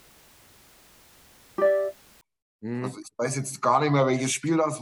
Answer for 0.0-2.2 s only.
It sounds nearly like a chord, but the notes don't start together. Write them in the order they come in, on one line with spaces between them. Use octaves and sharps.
G4 D5 E5